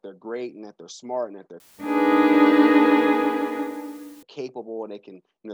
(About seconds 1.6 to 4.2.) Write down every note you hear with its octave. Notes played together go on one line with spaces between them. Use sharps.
A#3 D4 D#4 G#4 B4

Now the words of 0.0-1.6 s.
they're great and that they're smart and that they're